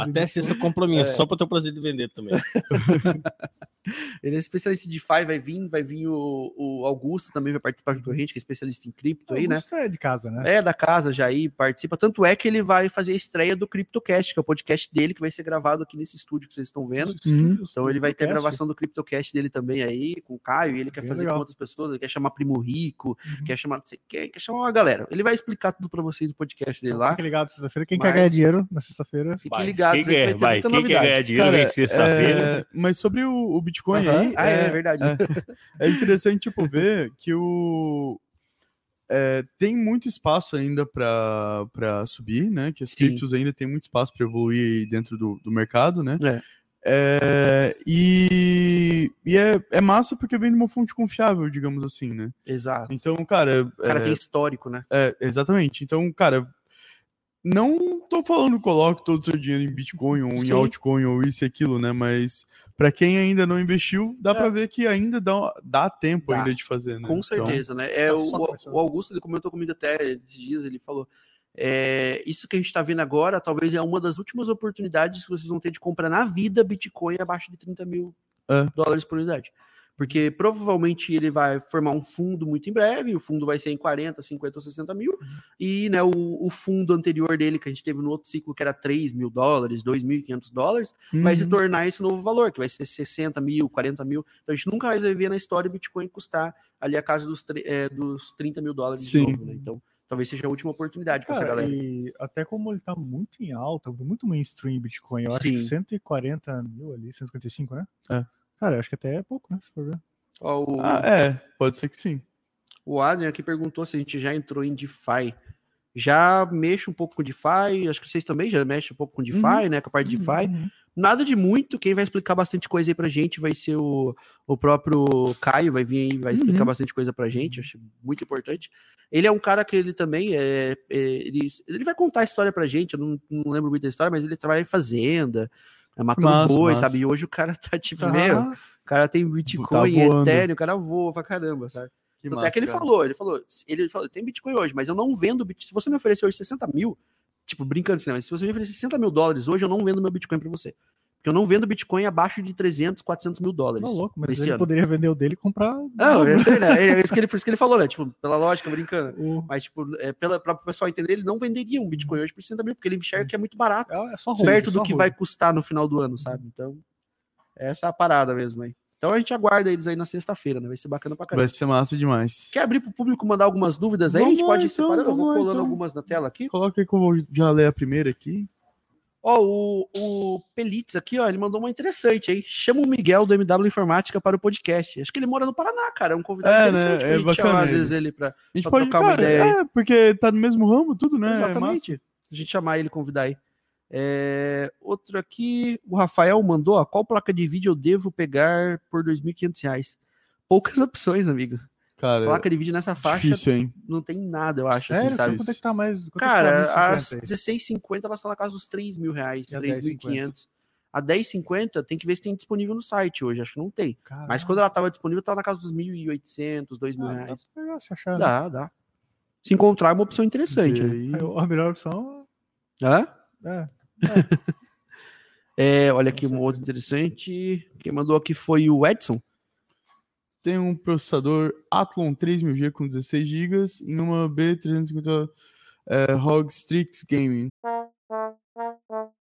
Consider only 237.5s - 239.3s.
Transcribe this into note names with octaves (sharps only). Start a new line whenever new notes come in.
A#3
A3
A#3
A3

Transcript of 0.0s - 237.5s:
Até em- sexta eu compro a minha, É. só pra ter o prazer de vender também. Ele é especialista em DeFi, vai vir, vai vir o, o Augusto também vai participar junto com a gente, que é especialista em cripto aí, né? Augusto é de casa, né? É, da casa já aí, participa. Tanto é que ele vai fazer a estreia do CryptoCast, que é o podcast dele, que vai ser gravado aqui nesse estúdio que vocês estão vendo. Uhum. Então ele vai ter a gravação do CryptoCast dele também aí, com o Caio, e ele quer Bem fazer legal. com outras pessoas, ele quer chamar Primo Rico, Uhum. quer chamar não sei quem, quer chamar uma galera. Ele vai explicar tudo pra vocês no podcast dele Então, lá. Fiquem ligados sexta-feira. Quem Mas- quer ganhar dinheiro na sexta-feira? Fiquem Vai, ligados quem aí, quer, que vai, quem quer ganhar dinheiro vem sexta-feira. é, mas sobre o, o Bitcoin aí, Ah, é, é, verdade. é interessante tipo, ver que o é, tem muito espaço ainda para subir, né? Que as Sim. criptos ainda tem muito espaço para evoluir dentro do, do mercado, né? É. É, e e é, é massa porque vem de uma fonte confiável, digamos assim, né? Exato. Então, cara, O cara é, tem histórico, né? é, exatamente. Então, cara, não tô falando coloque todo o seu dinheiro em Bitcoin ou em Sim. altcoin ou isso e aquilo, né? Mas para quem ainda não investiu, dá É. pra ver que ainda dá, dá tempo Dá. ainda de fazer, né? Com Então, certeza, né? É, tá o, o Augusto ele comentou comigo até esses dias, ele falou. é, isso que a gente está vendo agora, talvez é uma das últimas oportunidades que vocês vão ter de comprar na vida Bitcoin abaixo de 30 mil É. dólares por unidade. Porque provavelmente ele vai formar um fundo muito em breve, o fundo vai ser em 40, 50 ou 60 mil, e né, o, o fundo anterior dele, que a gente teve no outro ciclo, que era 3 mil dólares, 2.500 dólares, vai se uhum. tornar esse novo valor, que vai ser 60 mil, 40 mil. Então a gente nunca mais vai ver na história o Bitcoin custar ali a casa dos, é, dos 30 mil dólares Sim. de novo, né? Então talvez seja a última oportunidade para essa galera. e até como ele tá muito em alta, muito mainstream Bitcoin, eu acho que Sim. 140 mil ali, 155, né? É. Cara, eu acho que até é pouco, né? Se for ver. Ó, o, Ah, é, pode ser que sim. o Adrian aqui perguntou se a gente já entrou em DeFi. Já mexo um pouco com DeFi, acho que vocês também já mexem um pouco com DeFi, né? Com a parte de DeFi. Uhum. Nada de muito, quem vai explicar bastante coisa aí pra gente vai ser o, o próprio Caio, vai vir aí, vai explicar Uhum. bastante coisa pra gente, acho muito importante. Ele é um cara que ele também é, é, ele, ele vai contar a história pra gente, eu não, não lembro muito da história, mas ele trabalha em fazenda, matando Massa, boi, massa. sabe? E hoje o cara tá tipo, Tá, meu, o cara tem Bitcoin, Tá. Ethereum, o cara voa pra caramba, sabe? Que Até massa, que ele cara. falou, ele falou, ele falou, tem Bitcoin hoje, mas eu não vendo Bitcoin. Se você me oferecer hoje 60 mil, tipo, brincando assim, né, mas se você me oferecer 60 mil dólares hoje, eu não vendo meu Bitcoin pra você. Porque eu não vendo Bitcoin abaixo de 300, 400 mil dólares. Tá louco, mas ele ano. poderia vender o dele e comprar. Não, eu sei, né? É isso que ele, isso que ele falou, né? Tipo, pela lógica, brincando. Mas, tipo, é, pela, pra o pessoal entender, ele não venderia um Bitcoin hoje por 60 mil, porque ele enxerga que é muito barato, É, é só hold, perto só do que vai custar no final do ano, sabe? Então, essa é a parada mesmo aí. Então a gente aguarda eles aí na sexta-feira, né? Vai ser bacana pra caramba. Vai ser massa demais. Quer abrir pro público mandar algumas dúvidas aí? a Vamos gente lá, pode ir então, separando, eu vou vamos lá, colando então. algumas na tela aqui. Coloca aí que eu vou já ler a primeira aqui. Ó, o, o Pelitz aqui, ó, ele mandou uma interessante aí. Chama o Miguel do MW Informática para o podcast. Acho que ele mora no Paraná, cara. É um convidado É, interessante né? É gente bacana chamar, às vezes, ele pra. A gente Pra pode, trocar uma cara, ideia aí. é, porque tá no mesmo ramo, tudo, né? É. Exatamente. a gente chamar ele e convidar aí. É, outro aqui, o Rafael mandou, ó, qual placa de vídeo eu devo pegar por 2.500 reais? Poucas opções, amigo. Cara, Placa de vídeo nessa faixa difícil, hein? não tem nada, eu acho, Sério? assim, sabe? Quanto é que tá mais? é tá Cara, as 50 aí? 16,50 elas estão na casa dos 3 mil reais, E a 3.500. A 10,50 tem que ver se tem disponível no site hoje, acho que não tem. Caralho. Mas quando ela tava disponível, tava na casa dos 1.800, 2 mil Ah, dá reais. pra pegar, se achar. né? Dá, dá. Se encontrar é uma opção interessante. Né? aí- A melhor opção Hã? é. É, olha aqui uma outra interessante. Quem mandou aqui foi o Edson. Tem um processador Athlon 3000G com 16 GB em uma B350 é, ROG Strix Gaming.